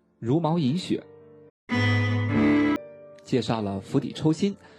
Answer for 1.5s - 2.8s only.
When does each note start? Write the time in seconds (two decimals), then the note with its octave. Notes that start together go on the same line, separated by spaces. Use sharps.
1.70 G#2 B3
2.28 D2 E4